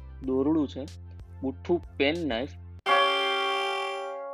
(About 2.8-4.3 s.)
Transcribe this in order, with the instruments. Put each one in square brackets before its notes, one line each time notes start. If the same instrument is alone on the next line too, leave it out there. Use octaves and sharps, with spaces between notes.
[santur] C#4 F5 [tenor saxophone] G4